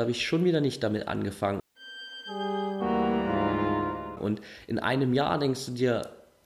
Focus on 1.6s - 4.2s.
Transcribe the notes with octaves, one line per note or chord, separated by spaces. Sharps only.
G6
G3 G#4
D2 E3 A#3 F#4 A#5
G#2 F4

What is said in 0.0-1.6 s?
habe ich schon wieder nicht damit angefangen.